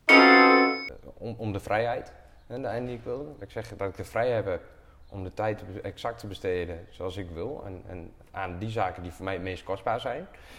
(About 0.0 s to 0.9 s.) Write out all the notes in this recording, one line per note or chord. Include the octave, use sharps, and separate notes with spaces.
C4 C#4 D#4 F4 F#4 A4 B4 C#7